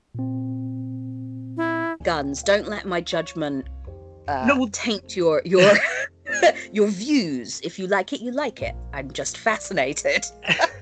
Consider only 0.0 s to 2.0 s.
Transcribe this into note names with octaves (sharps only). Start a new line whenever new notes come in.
A#2 C4
E4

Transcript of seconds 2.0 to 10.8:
guns. Don't let my judgment uh, No, taint your your your views. If you like it, you like it. I'm just fascinated.